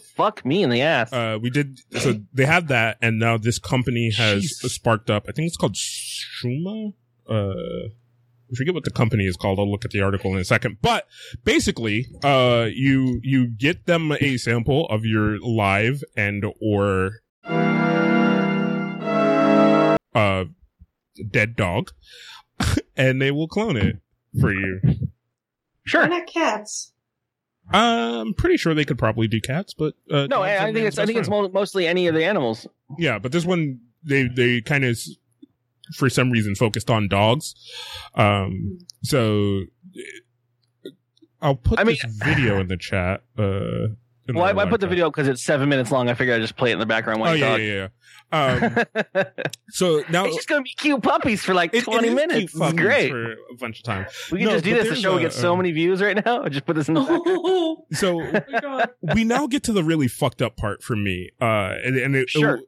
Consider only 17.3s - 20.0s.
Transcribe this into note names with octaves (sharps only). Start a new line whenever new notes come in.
E3 G3 A#3 D4 F5
D#3 G#3 C#4 E5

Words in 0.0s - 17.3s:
Fuck me in the ass. uh, we did, so they have that and now this company has Jeez. sparked up, I think it's called Shuma, uh, I forget what the company is called. I'll look at the article in a second. But basically, uh, you, you get them a sample of your live and or,